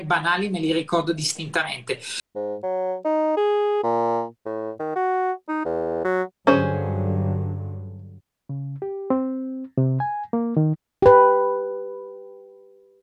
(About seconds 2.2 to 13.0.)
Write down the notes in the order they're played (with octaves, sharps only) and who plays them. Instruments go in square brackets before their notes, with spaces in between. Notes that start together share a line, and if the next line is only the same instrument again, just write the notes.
[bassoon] G#2
F#3
D#4
G#4
A#2
A2
D#3
F#4
D#4
E2
F#3
[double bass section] G2 D3 F#3 [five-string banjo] C#4 G#4 C5
[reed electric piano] C#3
G4
C4
C3
G#5
A#3
D#3
[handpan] G4 B4